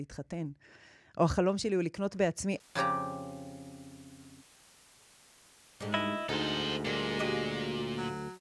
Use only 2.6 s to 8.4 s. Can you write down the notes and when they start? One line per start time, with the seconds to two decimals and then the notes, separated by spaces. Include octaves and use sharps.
2.75 F2 C#3 G4 D5 A#5
5.80 G#2 D3 G3 G#3
5.94 D2 E4 D#5
6.29 D2 G#2 D#4 A4 C5
6.85 A#2 G3 G#3 A#3
7.19 F#4 G4 D#5
7.98 F#3